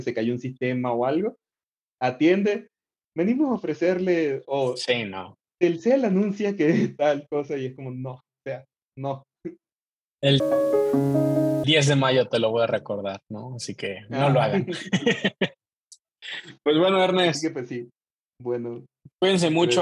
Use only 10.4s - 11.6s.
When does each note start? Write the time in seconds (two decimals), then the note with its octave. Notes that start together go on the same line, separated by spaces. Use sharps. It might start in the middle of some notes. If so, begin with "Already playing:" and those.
Already playing: D#4 C#5
10.51 C#5
10.73 G#4
10.93 C#3
11.14 D#4
11.35 D#4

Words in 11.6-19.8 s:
10 de mayo te lo voy a recordar, ¿no? Así que no lo hagan. pues bueno, Ernest. pues sí. Bueno. Cuídense mucho,